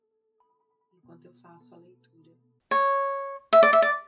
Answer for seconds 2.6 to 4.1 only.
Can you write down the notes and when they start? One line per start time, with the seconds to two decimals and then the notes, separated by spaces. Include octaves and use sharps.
2.71 C#5
3.53 E5
3.63 D5
3.73 E5
3.82 D5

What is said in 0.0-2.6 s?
enquanto eu faço a leitura